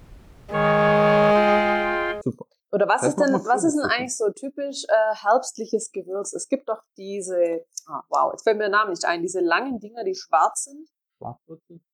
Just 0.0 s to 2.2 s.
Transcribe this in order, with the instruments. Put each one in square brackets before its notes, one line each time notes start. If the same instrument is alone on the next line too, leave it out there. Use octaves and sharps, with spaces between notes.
[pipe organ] D#3 C#5 [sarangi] G#3
[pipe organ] F4 G5 C6